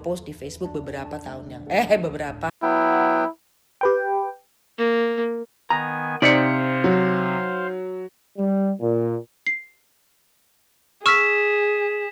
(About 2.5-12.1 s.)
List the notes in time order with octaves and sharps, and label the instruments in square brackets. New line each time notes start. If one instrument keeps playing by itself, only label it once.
[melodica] F#3 B3 G5 [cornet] E4
[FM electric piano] G4 B4 G5
[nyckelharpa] A#3
[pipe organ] D#3 B3 G#5 [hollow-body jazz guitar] A#5
[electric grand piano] C3 B6 C#7 [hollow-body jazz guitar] D#4 D5 [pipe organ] C5 F5
[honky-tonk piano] F#3
[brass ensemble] G3
A#2
[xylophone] C7
[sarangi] G#4 [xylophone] C#6 E6 F6 [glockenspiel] B6 E7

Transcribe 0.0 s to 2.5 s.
post di Facebook beberapa tahun yang eh beberapa